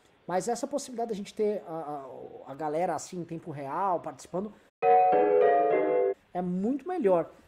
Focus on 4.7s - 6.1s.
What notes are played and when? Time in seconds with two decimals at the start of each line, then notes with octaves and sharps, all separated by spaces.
4.82 A#4 C#5 F#5
5.12 D#4 G#4 B4 D5
5.41 A4 C#5 F5
5.70 D#4 G4 B4 D#5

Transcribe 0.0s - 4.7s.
Mas essa possibilidade da gente ter a, a, a galera assim em tempo real, participando,